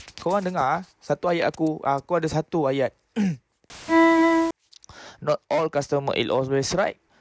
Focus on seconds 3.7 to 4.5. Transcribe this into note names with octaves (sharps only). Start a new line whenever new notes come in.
E4